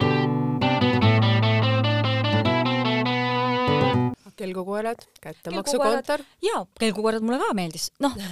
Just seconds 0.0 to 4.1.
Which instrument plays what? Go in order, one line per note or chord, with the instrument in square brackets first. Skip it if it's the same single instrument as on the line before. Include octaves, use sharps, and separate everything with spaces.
[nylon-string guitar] B2 D3 [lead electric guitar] G4
[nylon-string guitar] C3 [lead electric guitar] D4
[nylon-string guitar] B2 [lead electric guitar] B3
[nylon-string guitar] B2
[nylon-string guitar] A2 [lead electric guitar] A3
[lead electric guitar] G3
A3
C4
D4
C4
D4
[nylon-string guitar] A2
[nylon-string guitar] B2 [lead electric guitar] E4
[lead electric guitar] C4
A3
B3
[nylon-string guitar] D3
C3
B2